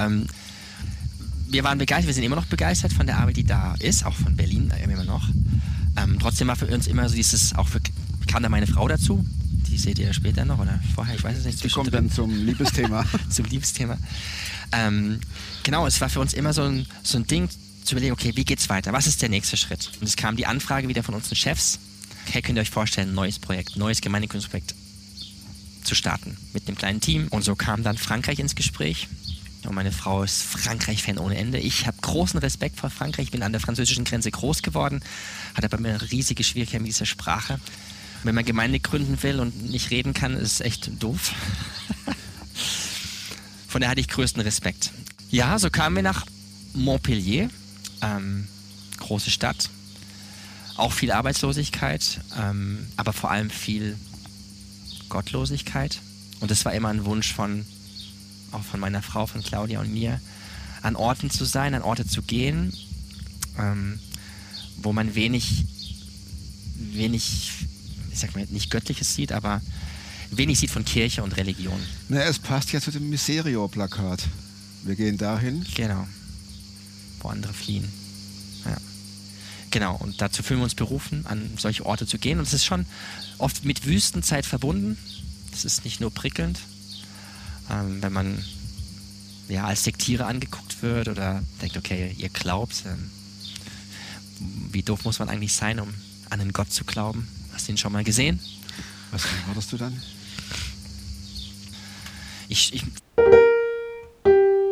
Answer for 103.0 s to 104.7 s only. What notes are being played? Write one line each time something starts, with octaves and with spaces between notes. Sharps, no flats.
A#4
G4
A#4
G4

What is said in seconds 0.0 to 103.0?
Ähm, wir waren begeistert, wir sind immer noch begeistert von der Arbeit, die da ist, auch von Berlin immer noch. Ähm, trotzdem war für uns immer so dieses, auch für, kam da meine Frau dazu, die seht ihr später noch oder vorher, ich weiß es nicht. Die kommt dann zum Liebesthema. zum Liebesthema. Ähm, genau, es war für uns immer so ein, so ein Ding zu überlegen, okay, wie geht's weiter? Was ist der nächste Schritt? Und es kam die Anfrage wieder von unseren Chefs. Okay, könnt ihr euch vorstellen, neues Projekt, neues Gemeindegründungsprojekt zu starten mit einem kleinen Team. Und so kam dann Frankreich ins Gespräch. Und meine Frau ist Frankreich-Fan ohne Ende. Ich habe großen Respekt vor Frankreich, bin an der französischen Grenze groß geworden, hatte aber mir riesige Schwierigkeiten mit dieser Sprache. Wenn man Gemeinde gründen will und nicht reden kann, ist es echt doof. Von daher hatte ich größten Respekt. Ja, so kamen wir nach Montpellier, ähm, große Stadt. Auch viel Arbeitslosigkeit, ähm, aber vor allem viel Gottlosigkeit Und das war immer ein Wunsch von, auch von meiner Frau, von Claudia und mir, an Orten zu sein, an Orte zu gehen, ähm, wo man wenig, wenig, ich sag mal nicht Göttliches sieht, aber wenig sieht von Kirche und Religion. Na, es passt ja zu dem Miserio-Plakat. Wir gehen dahin. Genau. Wo andere fliehen. Genau, und dazu fühlen wir uns berufen, an solche Orte zu gehen. Und es ist schon oft mit Wüstenzeit verbunden. Es ist nicht nur prickelnd, ähm, wenn man ja, als Sektiere angeguckt wird oder denkt, okay, ihr glaubt, ähm, wie doof muss man eigentlich sein, um an einen Gott zu glauben? Hast du ihn schon mal gesehen? Was erwartest du dann? Ich, ich,